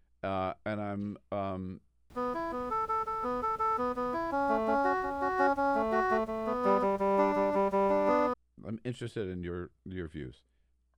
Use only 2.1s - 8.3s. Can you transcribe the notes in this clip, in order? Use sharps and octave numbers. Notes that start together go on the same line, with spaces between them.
B3
E4
B3
A4
A4
A4
B3
A4
A4
B3
B3
E4
C#4
A3
C#4
F#4
C#4
F#4
C#4
C#4
A3
F#4
A3
A3
B3
G3
G3
G3
D4
G3
G3
G3
D4
B3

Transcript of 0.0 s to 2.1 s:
uh, and I'm um,